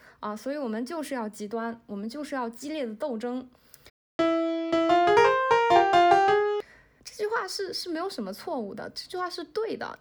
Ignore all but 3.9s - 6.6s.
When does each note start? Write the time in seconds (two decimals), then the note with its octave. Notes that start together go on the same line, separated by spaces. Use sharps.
4.19 E4
4.72 E4
4.89 F4
5.07 G#4
5.17 A#4
5.24 C5
5.51 A#4
5.70 F4
5.76 G4
5.93 F4
6.11 G4
6.28 G#4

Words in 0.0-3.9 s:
啊，所以我们就是要极端，我们就是要激烈的斗争。